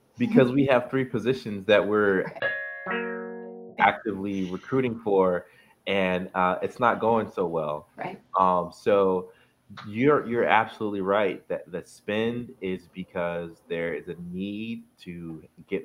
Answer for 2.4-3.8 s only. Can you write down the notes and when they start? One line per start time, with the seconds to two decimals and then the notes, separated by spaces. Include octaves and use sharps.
2.42 C#5 D#5 F5
2.86 F#3 A#3